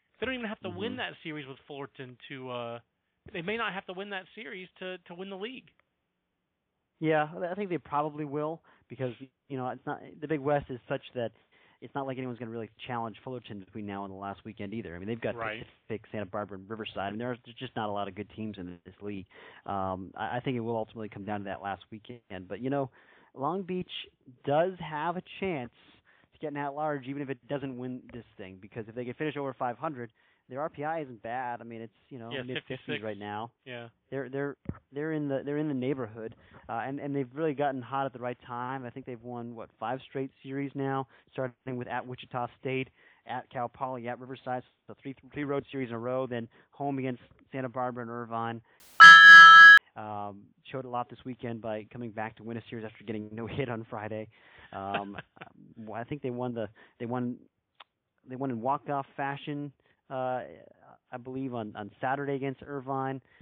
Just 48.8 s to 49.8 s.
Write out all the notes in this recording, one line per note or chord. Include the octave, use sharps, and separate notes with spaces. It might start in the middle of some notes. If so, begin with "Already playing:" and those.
E6 G#6 A6 G7